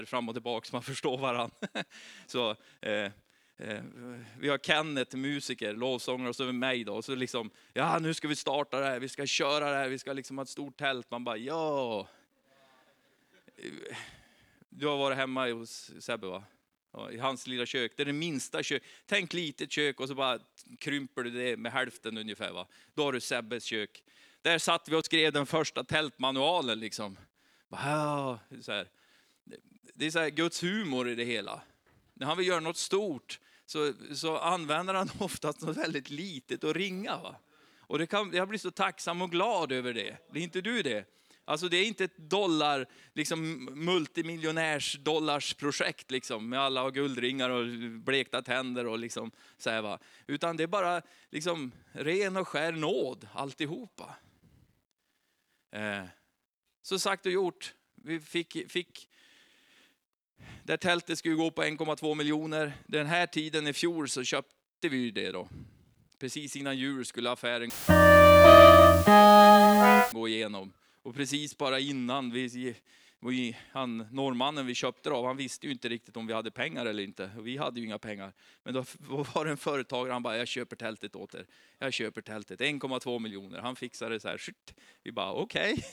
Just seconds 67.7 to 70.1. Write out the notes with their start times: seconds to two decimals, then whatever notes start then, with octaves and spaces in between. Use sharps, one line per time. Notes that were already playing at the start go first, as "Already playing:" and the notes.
67.89 F2 D#4 D5
68.43 E4 D#5
69.07 G#3 D#5 G#5
69.81 B3 F5